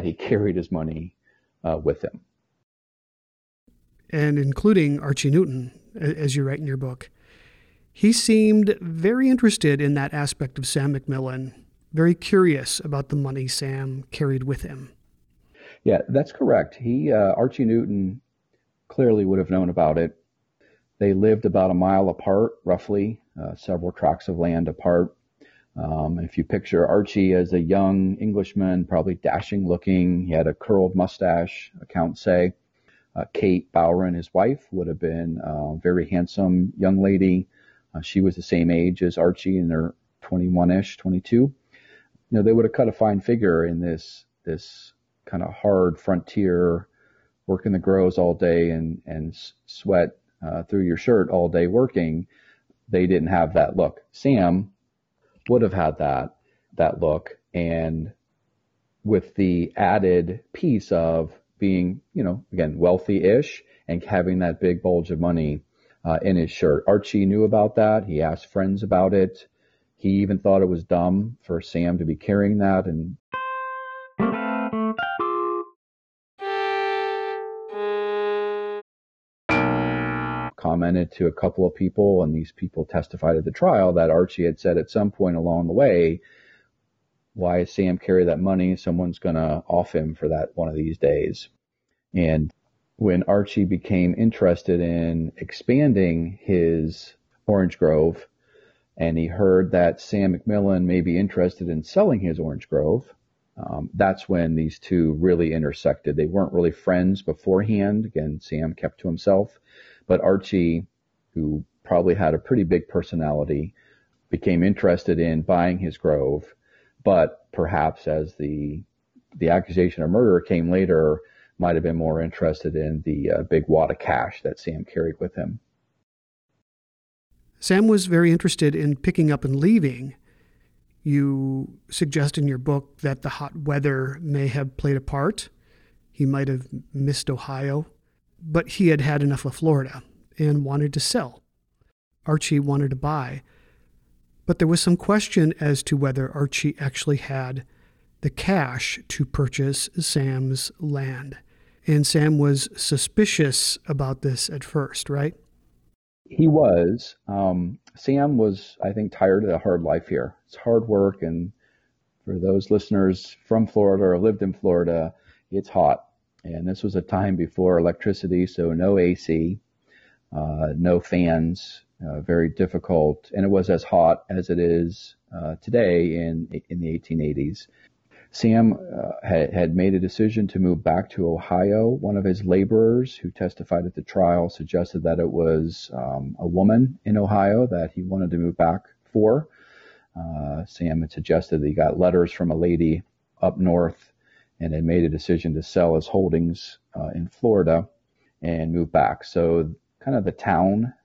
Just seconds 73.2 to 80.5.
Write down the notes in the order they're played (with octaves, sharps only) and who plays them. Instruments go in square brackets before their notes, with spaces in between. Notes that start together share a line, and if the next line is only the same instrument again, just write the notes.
[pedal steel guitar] C5
G3 A3 A#3 C4
A3 C4 A4 B4 F5
A3
F5 G5
F4 G#4 C6 D6 E6
[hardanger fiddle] G4 A4
G#3
[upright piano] B1 A#3 D7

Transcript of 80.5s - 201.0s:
commented to a couple of people, and these people testified at the trial that Archie had said at some point along the way, why is Sam carry that money? Someone's going to off him for that one of these days. And when Archie became interested in expanding his Orange Grove, and he heard that Sam McMillan may be interested in selling his Orange Grove, um, that's when these two really intersected. They weren't really friends beforehand. Again, Sam kept to himself, but Archie, who probably had a pretty big personality, became interested in buying his grove, but perhaps as the the accusation of murder came later, might have been more interested in the uh, big wad of cash that Sam carried with him. Sam was very interested in picking up and leaving you suggest in your book that the hot weather may have played a part. He might have missed Ohio, but he had had enough of Florida and wanted to sell. Archie wanted to buy. But there was some question as to whether Archie actually had the cash to purchase Sam's land. And Sam was suspicious about this at first, right? He was. Um, Sam was, I think, tired of the hard life here. It's hard work, and for those listeners from Florida or lived in Florida, it's hot. And this was a time before electricity, so no AC, uh, no fans, uh, very difficult. And it was as hot as it is uh, today in in the 1880s. Sam uh, had, had made a decision to move back to Ohio. One of his laborers who testified at the trial suggested that it was um, a woman in Ohio that he wanted to move back for. Uh, Sam had suggested that he got letters from a lady up north and had made a decision to sell his holdings uh, in Florida and move back. So, kind of the town